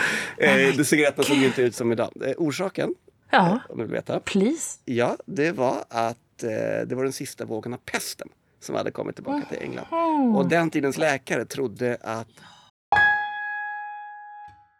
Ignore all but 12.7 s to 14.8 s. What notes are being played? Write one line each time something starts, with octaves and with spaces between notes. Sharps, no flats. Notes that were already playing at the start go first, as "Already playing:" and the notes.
G#5 G#6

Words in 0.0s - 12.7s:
Eh, de cigaretterna såg inte ut som idag. Eh, orsaken, ja, om du vill veta, please. ja, det var att eh, det var den sista vågen av pesten som hade kommit tillbaka till England. Och den tidens läkare trodde att